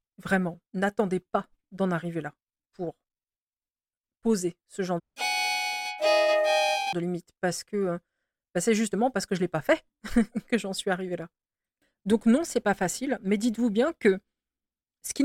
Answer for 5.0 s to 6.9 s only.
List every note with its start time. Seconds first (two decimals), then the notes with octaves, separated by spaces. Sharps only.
5.18 F#5 G#5
6.01 E4 G#4 D#5
6.45 G5 G#5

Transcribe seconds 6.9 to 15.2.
de limite, parce que euh, bah, c'est justement parce que je l'ai pas fait que j'en suis arrivé là. Donc non, c'est pas facile, mais dites-vous bien que ce qui